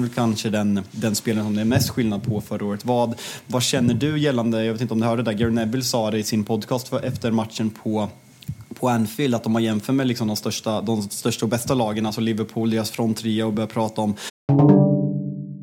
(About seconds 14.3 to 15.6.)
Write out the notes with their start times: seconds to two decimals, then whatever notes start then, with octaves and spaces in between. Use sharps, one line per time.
14.49 C#3
14.59 D3
14.69 G3